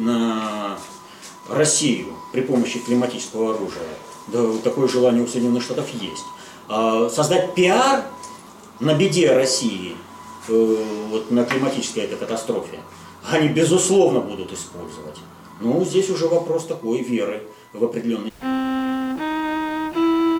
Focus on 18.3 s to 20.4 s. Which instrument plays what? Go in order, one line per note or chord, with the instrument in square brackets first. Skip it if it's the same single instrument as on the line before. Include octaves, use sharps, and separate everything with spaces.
[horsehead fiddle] C4
D#4
E4